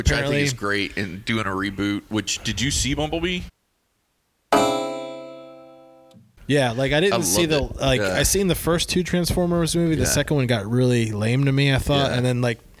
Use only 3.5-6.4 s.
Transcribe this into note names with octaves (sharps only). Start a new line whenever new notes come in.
C#3 C4 D4 E4